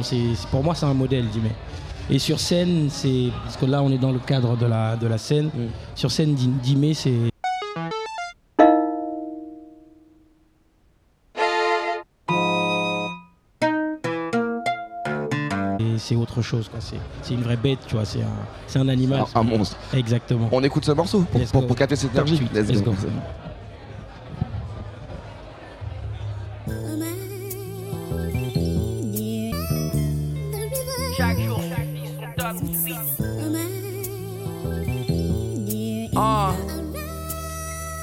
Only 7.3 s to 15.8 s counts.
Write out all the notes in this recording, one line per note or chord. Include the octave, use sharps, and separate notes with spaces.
F#5
G#4
E3
A4
A5
F5
D#4 E4 A#4 D#5 F5
F4 A4 D#5 F5
G#2 F3 B5 D#6
D#4
E3
A#3
F5
D2
D3
G2